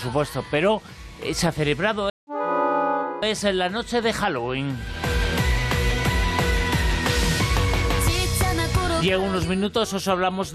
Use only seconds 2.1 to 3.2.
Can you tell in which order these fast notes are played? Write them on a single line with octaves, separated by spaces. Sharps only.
D4 G#4 B4 F3 C#4